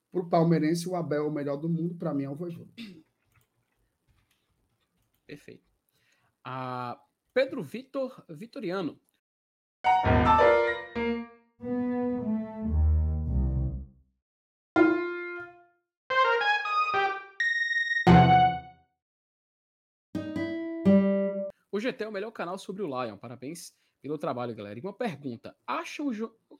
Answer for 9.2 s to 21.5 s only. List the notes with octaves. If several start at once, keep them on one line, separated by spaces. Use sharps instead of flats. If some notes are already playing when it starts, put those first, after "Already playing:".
F#5 A#5
D#1 G#1 E2
A5 D6 E6
F4 A#4 B4 D5
A#6
A#3
B3
A3
D#2
C2
F4
C5
A#4
G#5
D#6
G4
A#6
E2 C3 F3 F#5
D#4
E4
G3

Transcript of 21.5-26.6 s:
O GT é o melhor canal sobre o Lion. Parabéns pelo trabalho, galera. E uma pergunta: acha o jo...